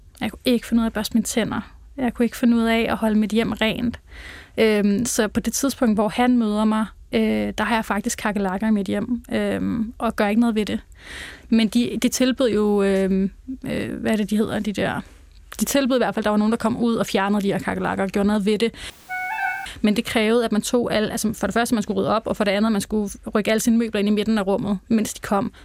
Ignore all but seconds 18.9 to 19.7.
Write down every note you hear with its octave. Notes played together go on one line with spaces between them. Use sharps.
F#5
A5
G5
F#5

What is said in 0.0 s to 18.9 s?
Jeg kunne ikke finde ud af at børste mine tænder. Jeg kunne ikke finde ud af at holde mit hjem rent. Øhm, så på det tidspunkt, hvor han møder mig, øh, der har jeg faktisk kakelakker i mit hjem, øh, og gør ikke noget ved det. Men de, de tilbød jo, øh, øh, hvad er det, de hedder, de der... De tilbød i hvert fald, at der var nogen, der kom ud og fjernede de her kakelakker og gjorde noget ved det.